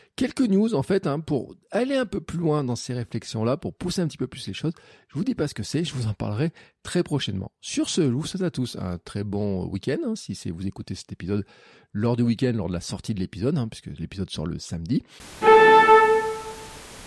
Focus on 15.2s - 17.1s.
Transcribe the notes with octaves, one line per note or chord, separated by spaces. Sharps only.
A4